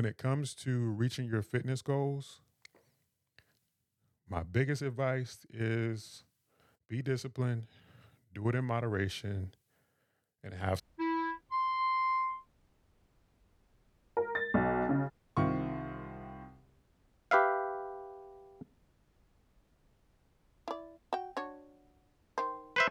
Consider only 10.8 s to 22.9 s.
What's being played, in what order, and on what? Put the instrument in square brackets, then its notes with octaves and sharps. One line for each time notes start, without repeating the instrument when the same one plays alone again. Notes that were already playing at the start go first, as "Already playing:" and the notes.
[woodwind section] E4
C6
[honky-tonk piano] A#4
A6
B1
C#3
[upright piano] C2 D#3 C4 F4 C#6
[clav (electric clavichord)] G4 B4 E5 F5
[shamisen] E4 D5
F#4 G5
D4 F#4 C#5
D#3 C5
[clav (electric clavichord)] B4 C5 E5